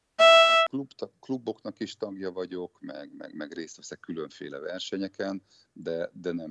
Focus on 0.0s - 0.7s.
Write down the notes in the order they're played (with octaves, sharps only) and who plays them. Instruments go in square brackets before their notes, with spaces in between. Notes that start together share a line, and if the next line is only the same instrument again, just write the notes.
[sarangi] E5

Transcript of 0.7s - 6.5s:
Klub, kluboknak is tagja vagyok, meg, meg, meg részt veszek különféle versenyeken, de, de nem